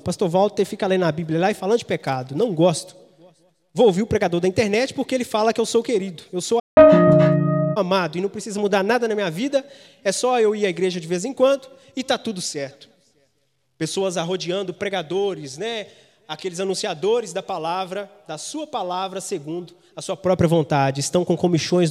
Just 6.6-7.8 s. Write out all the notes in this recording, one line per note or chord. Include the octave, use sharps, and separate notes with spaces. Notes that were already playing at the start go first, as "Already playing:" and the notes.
D4 D#5
F3
D3